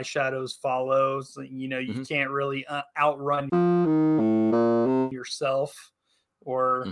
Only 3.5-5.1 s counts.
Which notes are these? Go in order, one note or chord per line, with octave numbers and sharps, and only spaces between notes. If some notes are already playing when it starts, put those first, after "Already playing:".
F3
D#3
A2
A#2
C3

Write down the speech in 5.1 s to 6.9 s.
yourself, or